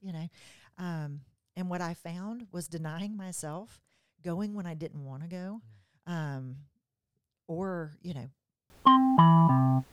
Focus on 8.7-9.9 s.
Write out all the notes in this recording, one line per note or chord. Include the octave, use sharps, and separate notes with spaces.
C4 C6
E3 B5
C3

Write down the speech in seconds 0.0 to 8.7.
you know. Um, and what I found was denying myself going when I didn't want to go. Um, or, you know,